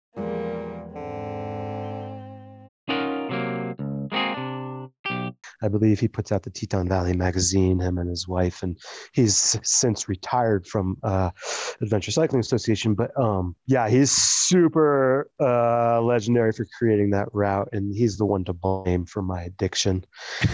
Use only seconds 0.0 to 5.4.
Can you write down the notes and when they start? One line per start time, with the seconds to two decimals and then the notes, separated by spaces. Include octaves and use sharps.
0.16 E2 A#2 F3 G3 G#3 A#3
0.95 G#2 D3 C4
2.89 C#4 D#4 F4 A#4 F#5
3.29 C3 F#3 A#3
3.79 C#2
4.12 G#3 A#3 C4 F#4 G#4
4.34 C3 D4
5.06 B1 G4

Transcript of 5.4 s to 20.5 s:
I believe he puts out the teton valley magazine him and his wife and he's since retired from uh, adventure cycling association. But um, yeah he's super uh, legendary for creating that route and he's the one to blame for my addiction.